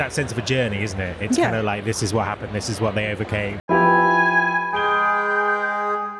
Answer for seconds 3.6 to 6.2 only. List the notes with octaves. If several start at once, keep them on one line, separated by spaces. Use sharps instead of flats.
F3 E4 G4 B4 E5 G#5 B5
G#3 G#4 G5 G#5 D7 G7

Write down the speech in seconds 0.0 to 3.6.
that sense of a journey, isn't it? It's Yeah. kind of like this is what happened, this is what they overcame.